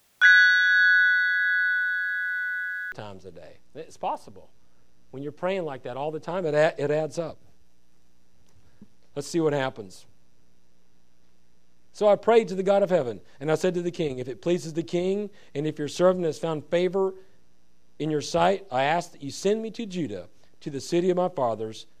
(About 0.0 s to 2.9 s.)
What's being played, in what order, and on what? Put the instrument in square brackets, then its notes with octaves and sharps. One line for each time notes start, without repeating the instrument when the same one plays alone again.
[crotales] F#6 G#6 B6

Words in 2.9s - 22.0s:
times a day. It's possible. When you're praying like that all the time, it, it adds up. Let's see what happens. So I prayed to the God of heaven, and I said to the king, If it pleases the king, and if your servant has found favor in your sight, I ask that you send me to Judah, to the city of my fathers,